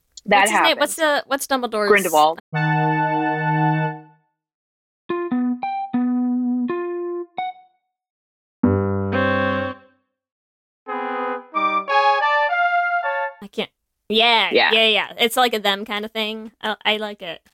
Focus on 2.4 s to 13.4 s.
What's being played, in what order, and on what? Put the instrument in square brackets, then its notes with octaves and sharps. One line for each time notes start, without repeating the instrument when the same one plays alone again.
[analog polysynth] D#3 F#5 A5
[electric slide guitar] F4
B3
G5
B3
F4
F#5
[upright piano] G2
[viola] C4 C#5
[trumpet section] B3 C4 G#4 B4
G3 D#4 D6
G#4 C#5 G#5
D5 A5
F5
C#5 F5 A5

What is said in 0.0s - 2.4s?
that happens. What's the what's Dumbledore's Grindelwald.